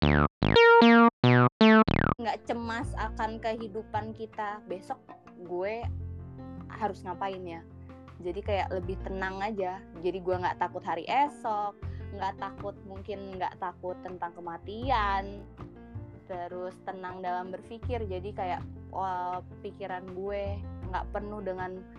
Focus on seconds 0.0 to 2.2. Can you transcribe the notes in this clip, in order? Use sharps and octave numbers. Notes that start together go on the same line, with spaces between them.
D2
G#1
A#4
A#3
B2
A3
D#1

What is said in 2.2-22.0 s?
nggak cemas akan kehidupan kita besok gue harus ngapain ya jadi kayak lebih tenang aja. Jadi gue nggak takut hari esok nggak takut mungkin nggak takut tentang kematian. Terus tenang dalam berpikir. Jadi kayak pikiran gue nggak penuh dengan